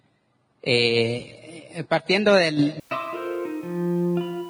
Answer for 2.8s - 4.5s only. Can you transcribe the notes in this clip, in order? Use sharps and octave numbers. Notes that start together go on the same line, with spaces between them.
E4 D#5 E5 C6 D6
F4 A4 A#4 C5
D#4
F3
F4 B5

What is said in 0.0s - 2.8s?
Eh, partiendo del,